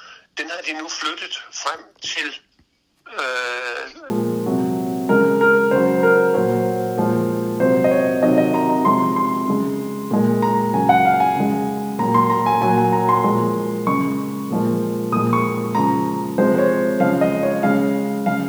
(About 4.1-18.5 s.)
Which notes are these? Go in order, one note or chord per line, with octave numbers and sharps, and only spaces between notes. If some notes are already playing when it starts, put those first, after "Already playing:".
Already playing: A#2 F3 G#3
C3 F#3
C#3 G#3 A#4
A#4
C#3 F#3 C5
A#4
A#2 F#3 C5
A#2 F3 G#3
C3 F#3 C5
D#5
C#5
C3 D#3 F#3 D#5
D#5
A#5
A#5
C3 F3 G#3 C6
C6
C#3 G#3
A#2 G#3
A#5
C#3 F#3 G#5
F#5
F5
G#5
C#3 G#3
A#2 F#3 A#5
C6
A#5
G#5
A#2 F#3 G#5
G#5
A#5
C6
A#2 F3 G#3
C#3 G#3 C#6
A#2 F3 G#3
A#2 F3 G#3 D#6
C#6
C#3 F3 G#3 A#5
C3 F3 G#3 C5
C5
C#5
C#3 F3 G#3 F5
D#5
C#5
C#3 G#3 F5
C#3 G#3 F5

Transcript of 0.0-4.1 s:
den har de nu flyttet frem til øh,